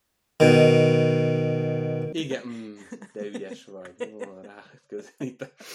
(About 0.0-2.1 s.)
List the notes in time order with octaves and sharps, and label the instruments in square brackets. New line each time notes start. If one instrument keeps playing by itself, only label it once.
[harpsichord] B2 D#3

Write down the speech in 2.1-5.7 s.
Igen, mm, de ügyes vagy. Ó, rá közelít.